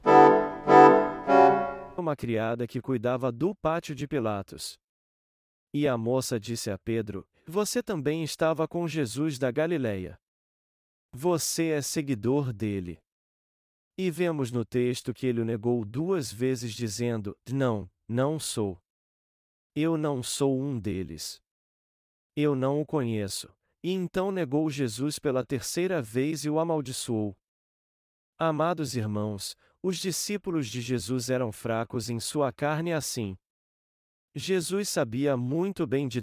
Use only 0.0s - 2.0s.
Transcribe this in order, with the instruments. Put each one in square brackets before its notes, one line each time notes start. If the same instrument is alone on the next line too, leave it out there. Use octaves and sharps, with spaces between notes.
[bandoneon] D3 G3 B3 E4 A4
D3 G3 B3 E4 A4
C#3 G3 C#4 F#4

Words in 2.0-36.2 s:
uma criada que cuidava do pátio de Pilatos. E a moça disse a Pedro: Você também estava com Jesus da Galileia. Você é seguidor dele. E vemos no texto que ele o negou duas vezes, dizendo: Não, não sou. Eu não sou um deles. Eu não o conheço. E então negou Jesus pela terceira vez e o amaldiçoou. Amados irmãos, os discípulos de Jesus eram fracos em sua carne assim. Jesus sabia muito bem de